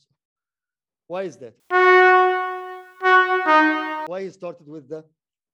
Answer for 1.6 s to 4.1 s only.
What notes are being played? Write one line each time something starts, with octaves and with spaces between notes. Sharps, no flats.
F#4
F#4
D#4